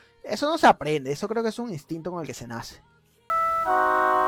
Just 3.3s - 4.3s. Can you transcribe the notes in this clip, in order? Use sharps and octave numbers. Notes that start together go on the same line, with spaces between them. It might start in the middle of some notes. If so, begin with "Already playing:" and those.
Already playing: E5
C4 D#4 F#4 F#5